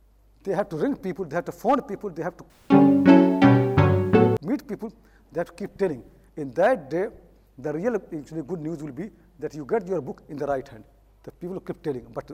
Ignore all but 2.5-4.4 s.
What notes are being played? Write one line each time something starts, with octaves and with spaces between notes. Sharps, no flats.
G2 D3 G3 C#4
F#3 C#4 E4 A4
B2 G3 C#4 G4
G2 D3 F#3 C#4
A2 F#3 B3 F#4 A4